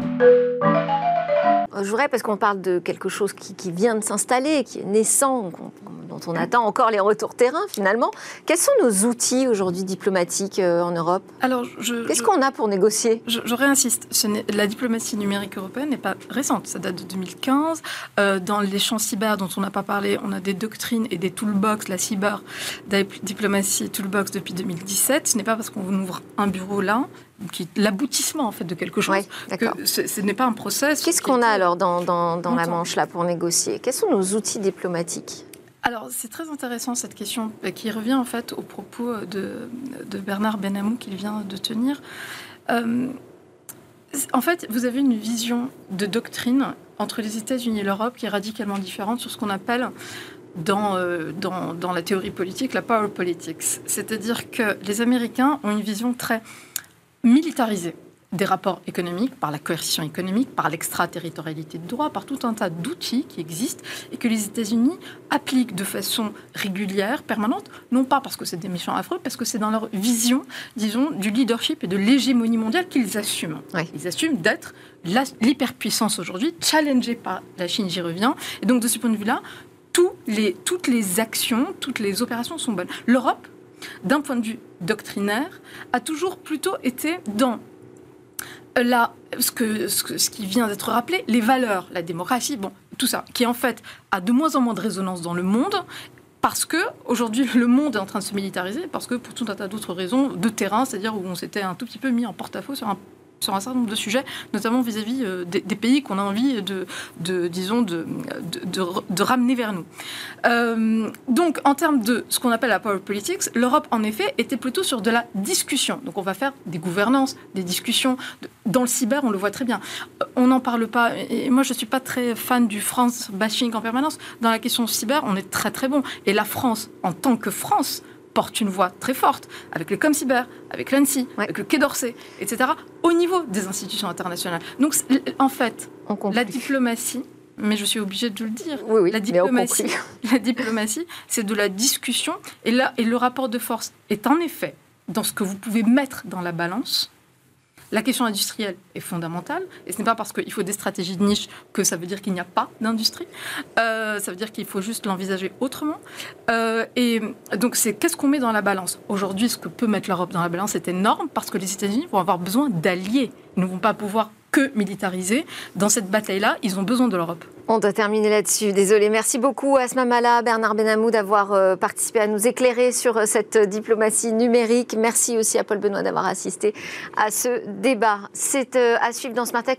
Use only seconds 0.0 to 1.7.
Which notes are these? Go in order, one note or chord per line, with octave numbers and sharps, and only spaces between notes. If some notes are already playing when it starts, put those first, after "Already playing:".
Already playing: E3 G#3 B3
B4
E3 A3 D4
E5
G#5
F5
E5
D5
E5
G#3 D4 F5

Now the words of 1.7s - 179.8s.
Je voudrais, parce qu'on parle de quelque chose qui, qui vient de s'installer, qui est naissant, dont on attend encore les retours terrain finalement. Quels sont nos outils aujourd'hui diplomatiques euh, en Europe? Alors, qu'est-ce qu'on a pour négocier? je, je, réinsiste. la diplomatie numérique européenne n'est pas récente. Ça date de 2015. Euh, dans les champs cyber dont on n'a pas parlé, on a des doctrines et des toolbox, la cyber diplomatie toolbox depuis 2017. Ce n'est pas parce qu'on ouvre un bureau là qui l'aboutissement en fait de quelque chose. que ce, n'est pas un process. Qu'est-ce qu'on a alors dans, dans, la Manche là pour négocier? Quels sont nos outils diplomatiques? Alors, c'est très intéressant cette question euh, qui revient en fait au propos de, de Bernard Benamou qu'il vient de tenir. Euh, en fait, vous avez une vision de doctrine entre les États-Unis et l'Europe qui est radicalement différente sur ce qu'on appelle dans, euh, dans, dans, la théorie politique la power politics. C'est-à-dire que les Américains ont une vision très militariser des rapports économiques, par la coercition économique, par l'extraterritorialité de droit, par tout un tas d'outils qui existent et que les États-Unis appliquent de façon régulière, permanente, non pas parce que c'est des méchants affreux, parce que c'est dans leur vision, disons, du leadership et de l'hégémonie mondiale qu'ils assument. Ils assument d'être l'hyperpuissance aujourd'hui, challengée par la Chine, j'y reviens. Et donc, de ce point de vue-là, les, toutes les actions, toutes les opérations sont bonnes. L'Europe d'un point de vue doctrinaire, a toujours plutôt été dans ce, que, qui vient d'être rappelé, les valeurs, la démocratie, tout ça, qui en fait a de moins en moins de résonance dans le monde. Parce que aujourd'hui le monde est en train de se militariser, parce que pour tout un tas d'autres raisons de terrain, c'est-à-dire où on s'était un tout petit peu mis en porte-à-faux sur un sur un certain nombre de sujets, notamment vis-à-vis euh, des, pays qu'on a envie de, disons, de, ramener vers nous. Euh, donc, en termes de ce qu'on appelle la power politics, l'Europe, en effet, était plutôt sur de la discussion. Donc, on va faire des gouvernances, des discussions. Dans le cyber, on le voit très bien. On n'en parle pas. Et moi, je ne suis pas très fan du France bashing en permanence. Dans la question cyber, on est très, très bon. Et la France, en tant que France, porte une voix très forte avec le ComCyber, avec l'ANSI, avec le Quai d'Orsay, etc., au niveau des institutions internationales. Donc, en fait, la diplomatie mais je suis obligée de le dire. Oui, oui, la diplomatie, la diplomatie, c'est de la discussion. Et là, et le rapport de force est en effet dans ce que vous pouvez mettre dans la balance la question industrielle est fondamentale, et ce n'est pas parce qu'il faut des stratégies de niche que ça veut dire qu'il n'y a pas d'industrie. Euh, ça veut dire qu'il faut juste l'envisager autrement. Euh, et donc, c'est qu'est-ce qu'on met dans la balance? Aujourd'hui, ce que peut mettre l'Europe dans la balance est énorme parce que les États-Unis vont avoir besoin d'alliés. Ils ne vont pas pouvoir que militariser. Dans cette bataille-là, ils ont besoin de l'Europe. On doit terminer là-dessus. Désolé. Merci beaucoup Asma Mala, Bernard Benamou d'avoir euh, participé à nous éclairer sur euh, cette diplomatie numérique. Merci aussi à Paul Benoît d'avoir assisté à ce débat. C'est euh, à suivre dans Smart Tech.